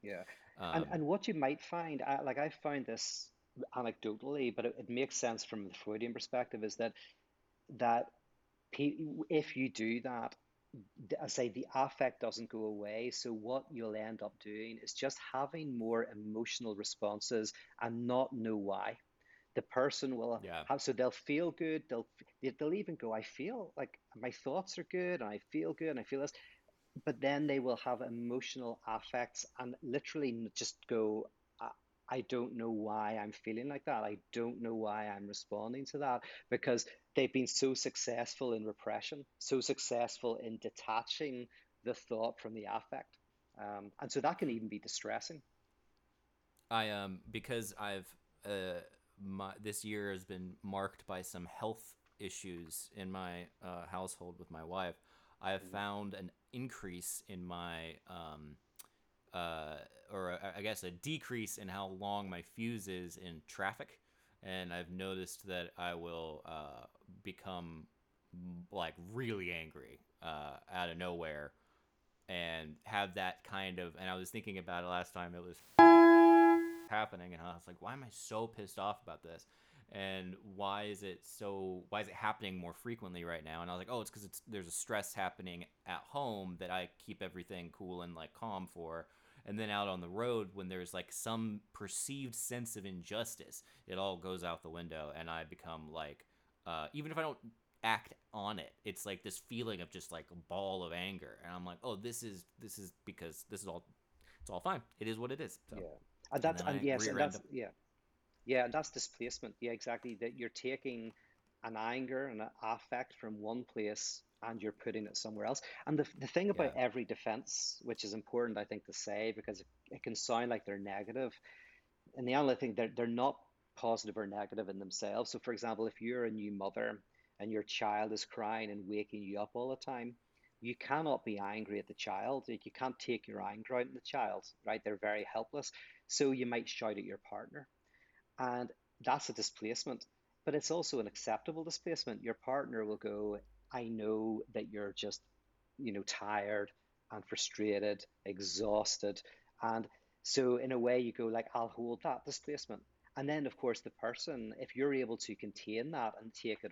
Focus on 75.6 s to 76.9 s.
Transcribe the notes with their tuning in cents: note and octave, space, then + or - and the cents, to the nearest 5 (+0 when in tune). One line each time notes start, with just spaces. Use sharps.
E4 +30 G#5 +0